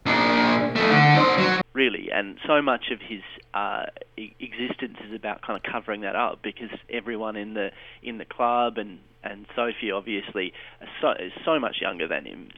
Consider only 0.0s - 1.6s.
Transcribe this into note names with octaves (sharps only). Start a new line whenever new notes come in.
A#2 D4
F3 A3
D3
D4 C5
F#3